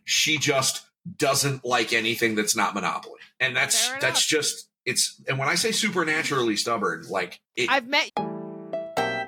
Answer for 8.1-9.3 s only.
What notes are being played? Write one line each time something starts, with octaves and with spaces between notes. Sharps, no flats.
E3 G3 A3 G#5
E5
B1 G3 A#3 C4 E5 F#5 G5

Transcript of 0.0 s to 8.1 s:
She just doesn't like anything that's not monopoly. And that's that's just it's and when i say supernaturally stubborn like it, I've met